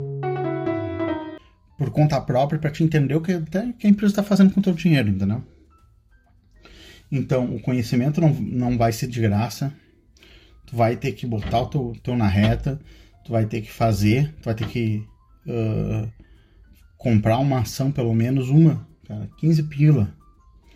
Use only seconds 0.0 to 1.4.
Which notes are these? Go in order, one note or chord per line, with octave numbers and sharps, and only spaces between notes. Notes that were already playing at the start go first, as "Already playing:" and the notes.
Already playing: C#3
F#4
F#4
E4
A2 E4
G#2
F#2
G#2 E4
F#2 D#4